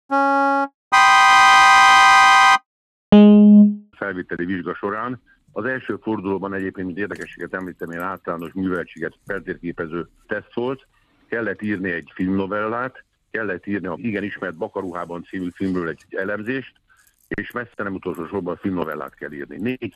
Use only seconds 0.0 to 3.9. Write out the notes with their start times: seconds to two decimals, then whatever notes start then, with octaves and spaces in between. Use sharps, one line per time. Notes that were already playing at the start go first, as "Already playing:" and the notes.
0.11 C#4
0.93 G5 B5 C6 D#6
3.12 G#3